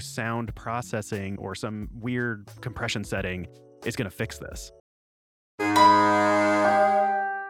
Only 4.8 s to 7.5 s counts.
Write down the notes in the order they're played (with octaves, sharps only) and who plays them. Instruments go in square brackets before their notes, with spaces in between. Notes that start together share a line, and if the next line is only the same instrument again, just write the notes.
[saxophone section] G#2 [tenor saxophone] G#4
[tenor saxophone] G#3 [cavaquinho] B5
[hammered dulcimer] G4